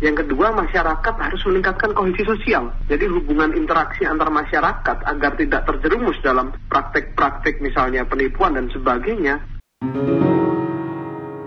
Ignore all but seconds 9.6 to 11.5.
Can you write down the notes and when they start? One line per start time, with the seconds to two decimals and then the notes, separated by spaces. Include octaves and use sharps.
9.81 C3
9.95 C#3
10.07 C#3 E3
10.21 D#3 F#3